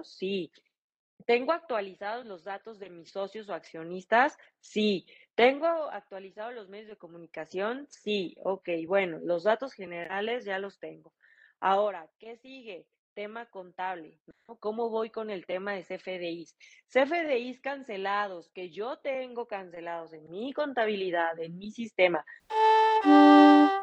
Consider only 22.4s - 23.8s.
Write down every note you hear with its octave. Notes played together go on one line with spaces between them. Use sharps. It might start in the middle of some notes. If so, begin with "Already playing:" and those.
A4
D4 G4